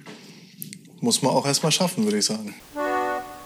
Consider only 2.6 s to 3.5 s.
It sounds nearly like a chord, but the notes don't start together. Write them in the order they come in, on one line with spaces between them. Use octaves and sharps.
D4 F#4 B3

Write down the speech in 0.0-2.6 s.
Muss man auch erstmal schaffen, würde ich sagen.